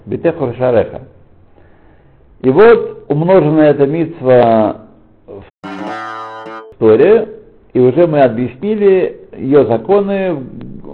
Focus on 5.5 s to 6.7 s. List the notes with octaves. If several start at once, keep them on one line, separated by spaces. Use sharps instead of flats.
F#2
G#2
A2
A2